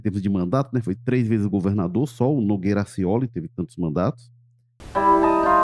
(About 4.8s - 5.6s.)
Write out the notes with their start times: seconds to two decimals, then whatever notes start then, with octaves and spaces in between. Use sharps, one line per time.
4.95 G3 E4
5.22 D#5 A5 A#5
5.43 D#4 F4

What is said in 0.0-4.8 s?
termos de mandato, né, foi três vezes governador, só o Nogueira Acioli teve tantos mandatos,